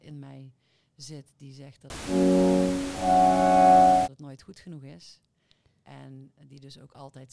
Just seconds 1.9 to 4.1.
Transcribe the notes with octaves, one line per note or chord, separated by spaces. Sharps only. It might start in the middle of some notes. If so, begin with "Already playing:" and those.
F#3 A#3 C#4
F#3 C#4 D4 E5 F#5